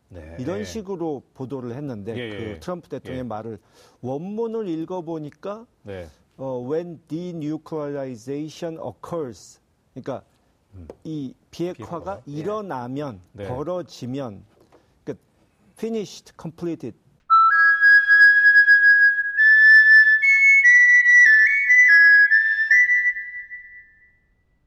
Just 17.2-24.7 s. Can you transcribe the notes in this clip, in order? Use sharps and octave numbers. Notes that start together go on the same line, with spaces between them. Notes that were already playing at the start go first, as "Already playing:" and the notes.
E6
G#6
A6
C#7
B6
B6
A6
C#7
B6
G#6
A6
B6